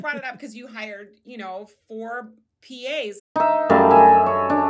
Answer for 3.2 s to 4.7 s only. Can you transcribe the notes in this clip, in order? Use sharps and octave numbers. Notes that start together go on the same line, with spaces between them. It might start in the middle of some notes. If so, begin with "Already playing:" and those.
D#4 E5
F#2 G3 A3 F5
E5 G#5
C#5
D4